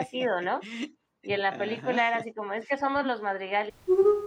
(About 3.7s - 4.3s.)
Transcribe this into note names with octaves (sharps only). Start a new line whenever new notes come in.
F#4
G4
G#4